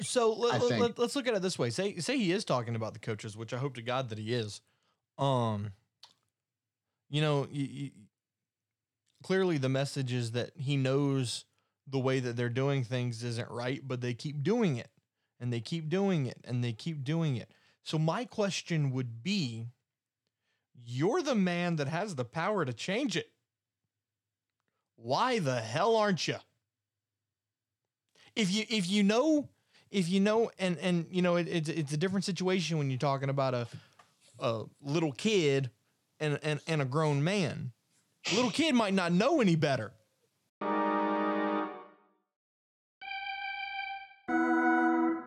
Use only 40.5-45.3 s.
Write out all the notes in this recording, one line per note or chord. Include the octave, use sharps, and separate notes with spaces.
G3 G#3 D#4 F#4 A#4 D5
G5
B3 E4 F#5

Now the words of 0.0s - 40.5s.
So let, us let, look at it this way. Say say he is talking about the coaches, which I hope to God that he is. Um, you know, you, you, clearly the message is that he knows the way that they're doing things isn't right, but they keep doing it and they keep doing it and they keep doing it. So my question would be, you're the man that has the power to change it why the hell aren't you? If you if you know if you know and and you know it, it's it's a different situation when you're talking about a a little kid and and, and a grown man. A little kid might not know any better.